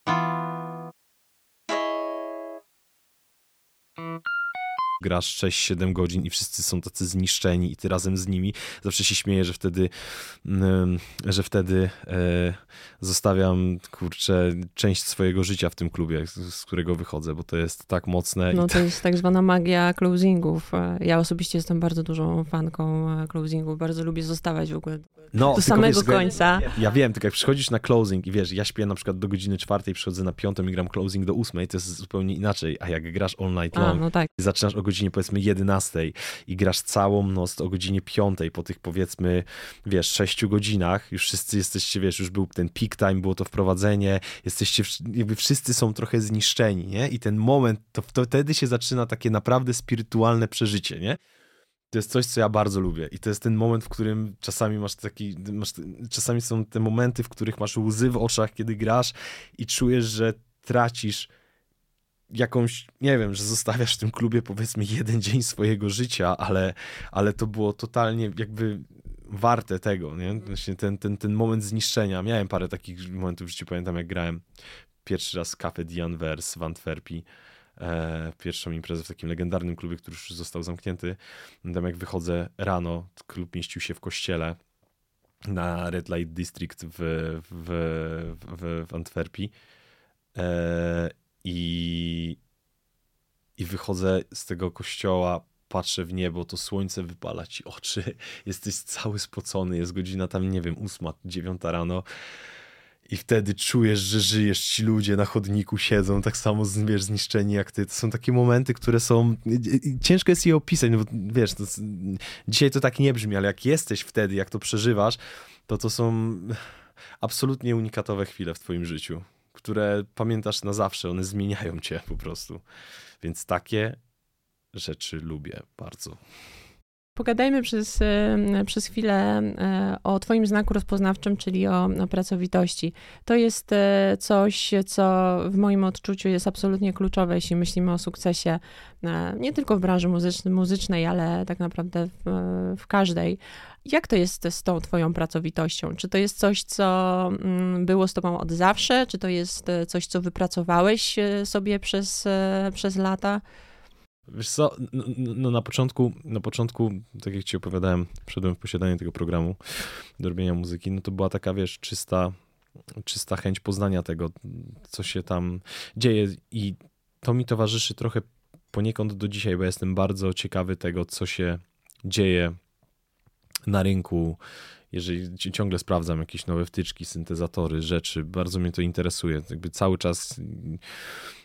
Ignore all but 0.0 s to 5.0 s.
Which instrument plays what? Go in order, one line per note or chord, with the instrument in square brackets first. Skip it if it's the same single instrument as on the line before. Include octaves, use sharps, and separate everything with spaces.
[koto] E3 B3 F4
[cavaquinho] E4 G#4 C#5 D#5
[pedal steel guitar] E3
F6
F#5
C6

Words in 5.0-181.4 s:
grasz 6-7 godzin i wszyscy są tacy zniszczeni i ty razem z nimi. Zawsze się śmieję, że wtedy, mm, że wtedy e, zostawiam, kurczę, część swojego życia w tym klubie, z, którego wychodzę, bo to jest tak mocne. No to jest tak zwana magia closingów. E, Ja osobiście jestem bardzo dużą fanką e, closingów. Bardzo lubię zostawać w ogóle no, do samego wiesz, końca. Ja wiem, tylko jak przychodzisz na closing i wiesz, ja śpię na przykład do godziny czwartej, przychodzę na piątą i gram closing do ósmej, to jest zupełnie inaczej, a jak grasz all night A, long, no tak. zaczynasz o godzinie powiedzmy 11 i grasz całą noc o godzinie 5 po tych powiedzmy, wiesz, 6 godzinach, już wszyscy jesteście, wiesz, już był ten peak time, było to wprowadzenie, jesteście, jakby wszyscy są trochę zniszczeni, nie? I ten moment, to, to wtedy się zaczyna takie naprawdę spirytualne przeżycie, nie? To jest coś, co ja bardzo lubię. I to jest ten moment, w którym czasami masz taki. Masz, czasami są te momenty, w których masz łzy w oczach, kiedy grasz i czujesz, że tracisz jakąś, nie wiem, że zostawiasz w tym klubie powiedzmy jeden dzień swojego życia, ale, ale to było totalnie jakby warte tego, nie? Właśnie ten, ten, ten moment zniszczenia. Miałem parę takich momentów w życiu, pamiętam jak grałem pierwszy raz Café Dianvers w Antwerpii, pierwszą imprezę w takim legendarnym klubie, który już został zamknięty. Tam jak wychodzę rano, klub mieścił się w kościele na Red Light District w, w, w, w Antwerpii. E, i, i wychodzę z tego kościoła, patrzę w niebo, to słońce wypala ci oczy, jesteś cały spocony, jest godzina tam, nie wiem, ósma, dziewiąta rano i wtedy czujesz, że żyjesz, ci ludzie na chodniku siedzą, tak samo wiesz, zniszczeni jak ty. To są takie momenty, które są, ciężko jest je opisać, no bo wiesz, to, dzisiaj to tak nie brzmi, ale jak jesteś wtedy, jak to przeżywasz, to to są absolutnie unikatowe chwile w twoim życiu, które pamiętasz na zawsze, one zmieniają cię po prostu. Więc takie rzeczy lubię bardzo. Pogadajmy przez, e, przez chwilę e, o Twoim znaku rozpoznawczym, czyli o, o, pracowitości. To jest e, coś, co w moim odczuciu jest absolutnie kluczowe, jeśli myślimy o sukcesie nie tylko w branży muzycznej, muzycznej ale tak naprawdę w, w każdej. Jak to jest z tą Twoją pracowitością? Czy to jest coś, co mm, było z Tobą od zawsze? Czy to jest coś, co wypracowałeś sobie przez, przez lata? Wiesz co, no, no, na początku, na początku, tak jak ci opowiadałem, wszedłem w posiadanie tego programu do robienia muzyki, no to była taka, wiesz, czysta, czysta chęć poznania tego, co się tam dzieje i to mi towarzyszy trochę poniekąd do dzisiaj, bo jestem bardzo ciekawy tego, co się dzieje na rynku, jeżeli ciągle sprawdzam jakieś nowe wtyczki, syntezatory, rzeczy, bardzo mnie to interesuje. Jakby cały czas